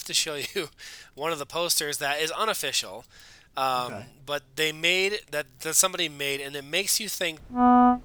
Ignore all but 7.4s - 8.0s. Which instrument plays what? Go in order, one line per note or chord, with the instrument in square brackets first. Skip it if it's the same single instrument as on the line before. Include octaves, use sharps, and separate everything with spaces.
[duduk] B3